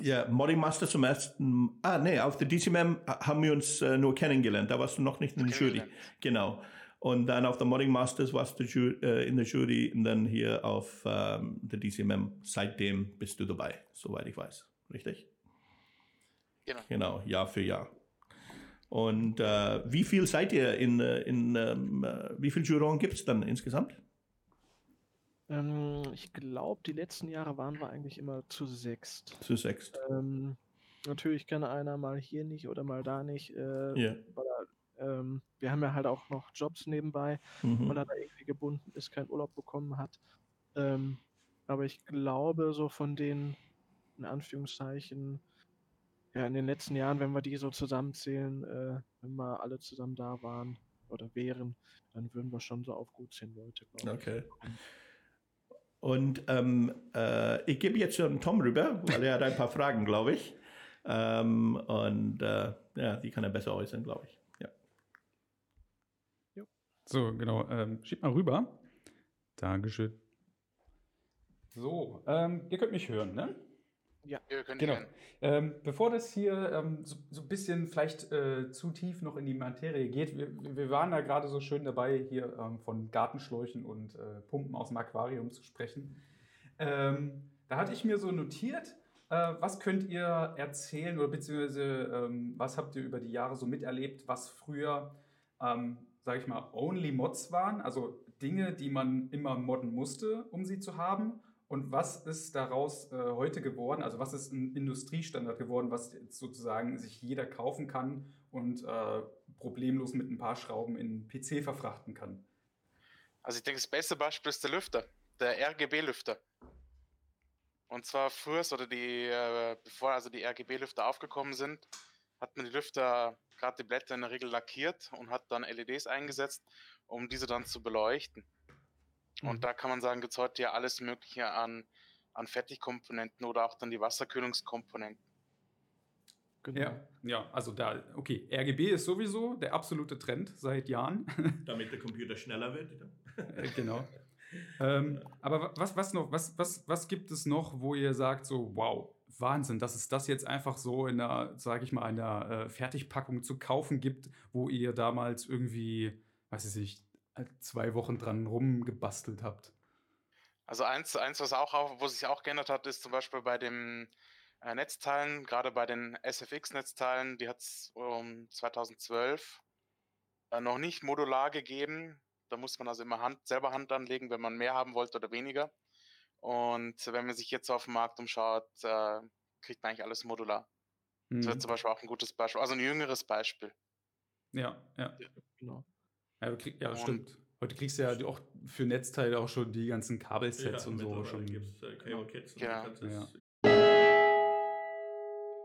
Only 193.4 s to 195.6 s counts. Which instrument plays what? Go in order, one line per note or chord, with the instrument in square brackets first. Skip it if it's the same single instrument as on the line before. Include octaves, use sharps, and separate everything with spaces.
[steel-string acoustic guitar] G#4 E5